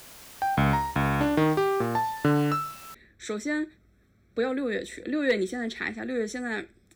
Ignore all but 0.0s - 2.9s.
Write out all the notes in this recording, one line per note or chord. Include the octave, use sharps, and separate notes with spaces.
G5
C#2
A#5
C#2
D4
D#3
G4
A#2
A5
D3
E6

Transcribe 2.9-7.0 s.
首先。不要六月去，六月你现在查一下，六月现在